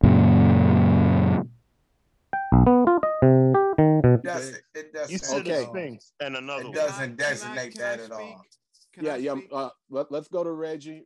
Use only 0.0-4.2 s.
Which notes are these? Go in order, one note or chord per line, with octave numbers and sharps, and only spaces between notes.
F#2 A#2 C#3
G5
B1
B3
F4
D#5
C3
G4
D#3
B2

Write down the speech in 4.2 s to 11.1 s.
doesn't. It doesn't. You said Okay. the Sphinx and another It one. doesn't Can I- designate can I that at all. Can Yeah, yeah. Uh, let, let's go to Reggie.